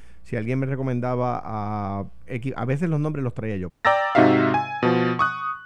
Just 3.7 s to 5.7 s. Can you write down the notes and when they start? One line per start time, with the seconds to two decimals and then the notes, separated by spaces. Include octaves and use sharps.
3.85 D5 G5 A#5 E6 A6 A#6
4.15 G#2 C3 D#4 F#4 E5 F5
4.54 G#5
4.83 B2 F3
5.19 C#6 D#6 F#6